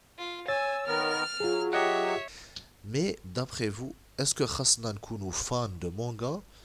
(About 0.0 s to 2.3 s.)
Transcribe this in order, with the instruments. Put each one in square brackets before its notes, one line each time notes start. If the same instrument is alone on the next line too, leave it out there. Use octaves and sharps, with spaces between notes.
[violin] F4
[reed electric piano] C#5 [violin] G#5 [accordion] E6 [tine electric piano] A6
[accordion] D#3 B3 A#4 [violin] F6
[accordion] F#3 [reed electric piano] F4 G#4
[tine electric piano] G4 D#5 F#5 [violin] C#5 E5